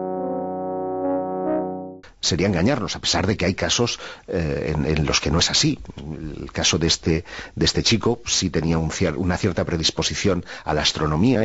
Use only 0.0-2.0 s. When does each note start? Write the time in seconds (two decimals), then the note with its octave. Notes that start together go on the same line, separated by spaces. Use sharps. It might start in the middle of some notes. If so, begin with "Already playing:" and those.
Already playing: F#2 D#3 F#3
0.16 C4
1.01 C#4
1.44 D#4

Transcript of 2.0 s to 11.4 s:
sería engañarnos, a pesar de que hay casos eh, en, los que no es así. El caso de este, de este chico sí tenía una cierta predisposición a la astronomía.